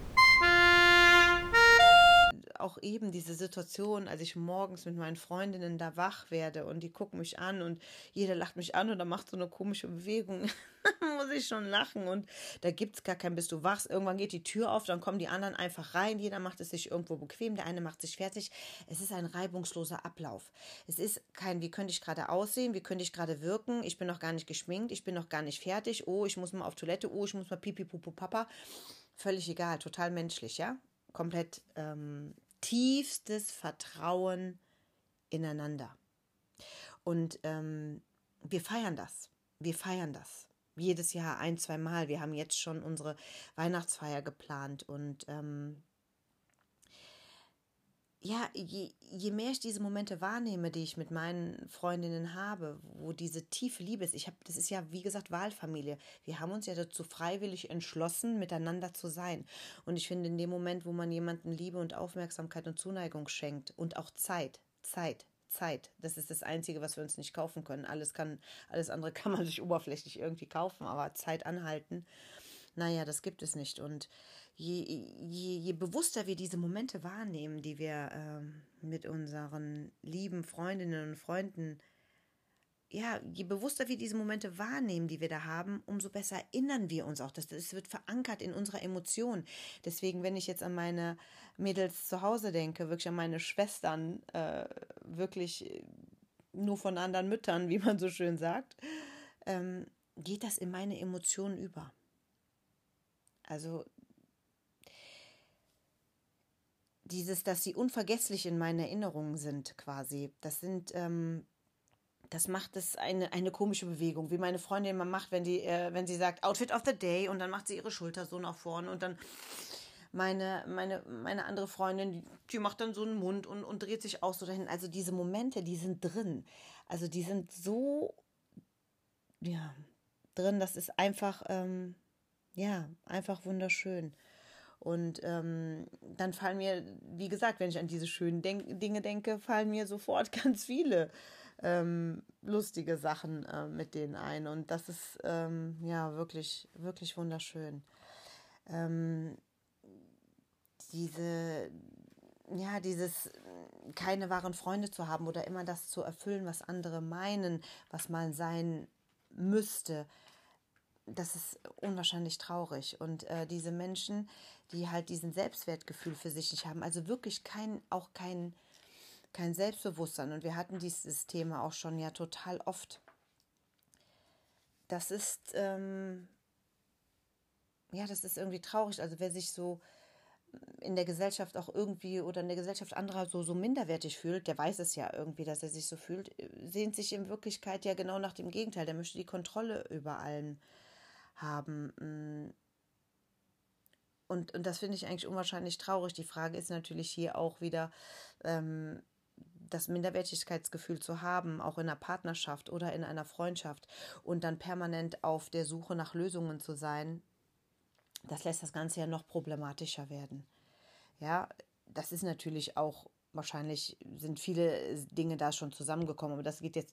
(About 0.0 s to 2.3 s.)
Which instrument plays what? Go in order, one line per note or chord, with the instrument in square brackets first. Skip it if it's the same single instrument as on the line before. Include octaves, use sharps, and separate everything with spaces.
[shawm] C6
F4
A#4
F5